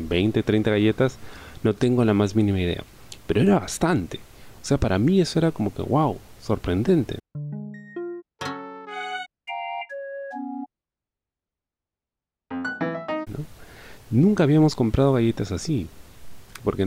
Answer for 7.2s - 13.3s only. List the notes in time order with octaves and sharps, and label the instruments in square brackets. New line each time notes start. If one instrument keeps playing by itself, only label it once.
[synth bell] D3
G#3
A#6
F4
[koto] F#3 C#4 [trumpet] A4
[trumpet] G#4 [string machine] F#5
[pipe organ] F5 G5 A#5
C#5
B3 C#4
[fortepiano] F2
F#6
E3
E5
D#4